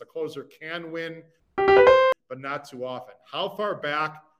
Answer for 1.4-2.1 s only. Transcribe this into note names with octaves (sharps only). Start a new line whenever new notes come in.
G4
G4
B4
C5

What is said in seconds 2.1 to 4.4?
but not too often. How far back